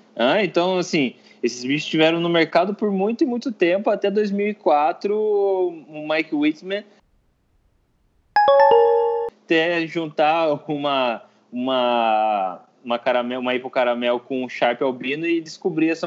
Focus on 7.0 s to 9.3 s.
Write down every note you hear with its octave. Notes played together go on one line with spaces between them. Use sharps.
G#5
C#5
A5
A#4